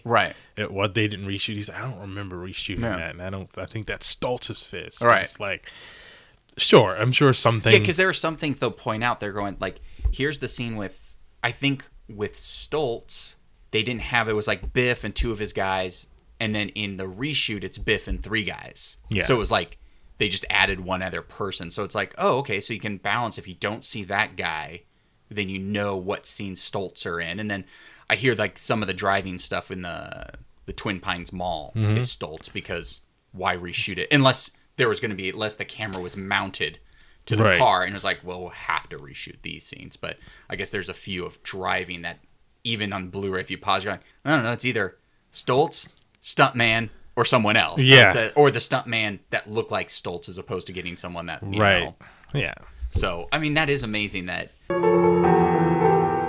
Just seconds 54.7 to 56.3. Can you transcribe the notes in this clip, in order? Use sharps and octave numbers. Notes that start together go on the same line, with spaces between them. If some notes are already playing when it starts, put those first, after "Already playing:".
Already playing: F3 C#5
A4
F2
A4
E2 G4
E3
A4
E2 G4